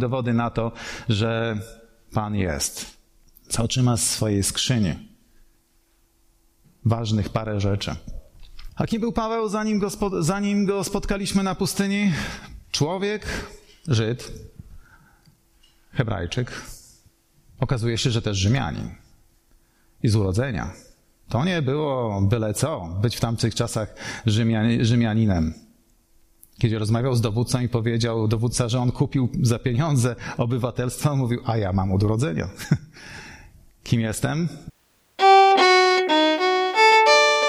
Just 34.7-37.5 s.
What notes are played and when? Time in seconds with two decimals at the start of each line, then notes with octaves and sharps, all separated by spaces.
35.19 G4
35.58 F#4
36.09 D#4
36.40 F#4
36.75 A4
37.06 D5